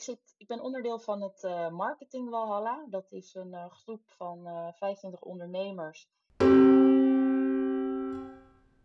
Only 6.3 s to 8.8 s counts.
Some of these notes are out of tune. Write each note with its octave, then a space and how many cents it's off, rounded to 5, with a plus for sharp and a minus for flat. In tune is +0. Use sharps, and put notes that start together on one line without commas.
C4 +30 G4 -25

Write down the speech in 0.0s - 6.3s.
zit, ik ben onderdeel van het uh, Marketing Walhalla. Dat is een groep van 25 ondernemers.